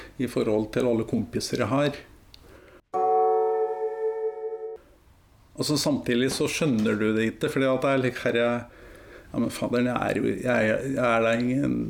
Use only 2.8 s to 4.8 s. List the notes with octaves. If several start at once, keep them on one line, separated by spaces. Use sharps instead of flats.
F#3 A4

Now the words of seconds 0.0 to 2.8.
i forhold til alle kompiser jeg har.